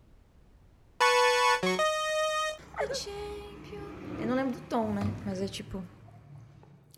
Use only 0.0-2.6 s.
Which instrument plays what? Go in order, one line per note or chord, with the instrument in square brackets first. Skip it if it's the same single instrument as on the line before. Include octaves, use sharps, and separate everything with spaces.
[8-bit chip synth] B4 A5 C#6
F#3 C#6
D#5